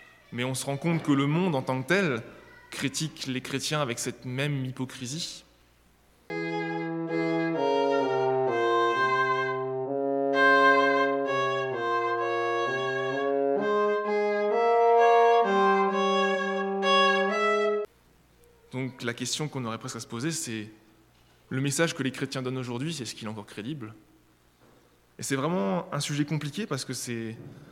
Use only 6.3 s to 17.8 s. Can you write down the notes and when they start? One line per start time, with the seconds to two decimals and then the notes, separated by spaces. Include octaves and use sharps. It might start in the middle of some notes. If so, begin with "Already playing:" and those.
Already playing: E3 G#4
7.09 E3 G#4
7.56 C#3 A#4
8.02 C3
8.48 A#2 C5
8.95 C3
9.87 C#3
10.34 C5
11.27 C3 C#5
11.74 A#2 C5
12.19 C#5
12.67 C3
13.12 C#3
13.58 G#3 C5
14.05 G#3 G#4
14.51 A#3 E5
14.98 C#5
15.44 G3 C5
15.91 G3 C#5
16.37 G3
16.83 C#5
17.30 G#3 E5